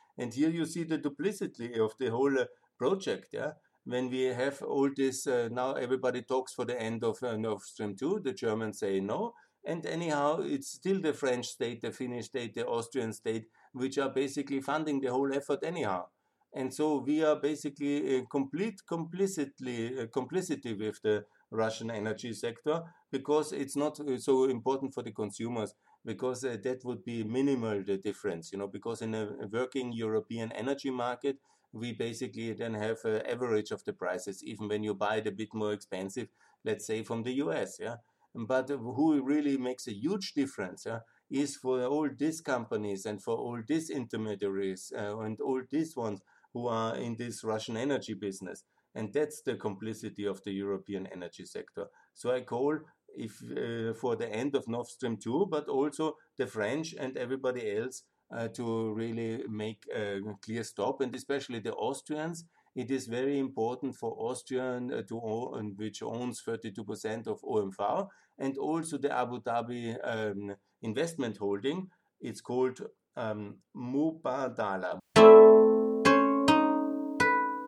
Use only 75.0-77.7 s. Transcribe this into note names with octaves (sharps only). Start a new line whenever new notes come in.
A3 C4 E4 D5
C#4 C5 C#5
D#4
B4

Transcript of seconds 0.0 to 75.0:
And here you see the duplicity of the whole uh, project. Yeah, when we have all this uh, now, everybody talks for the end of uh, Nord Stream two. The Germans say no, and anyhow, it's still the French state, the Finnish state, the Austrian state, which are basically funding the whole effort anyhow. And so we are basically complete complicitly uh, complicity with the Russian energy sector because it's not so important for the consumers because uh, that would be minimal the difference you know because in a working European energy market we basically then have an average of the prices even when you buy it a bit more expensive let's say from the US yeah but who really makes a huge difference yeah, is for all these companies and for all these intermediaries uh, and all these ones who are in this Russian energy business and that's the complicity of the European energy sector. So I call if uh, for the end of Nord Stream 2, but also the French and everybody else uh, to really make a clear stop, and especially the Austrians. It is very important for Austrian uh, to own, which owns 32% of OMV, and also the Abu Dhabi um, investment holding. It's called um, Mubadala.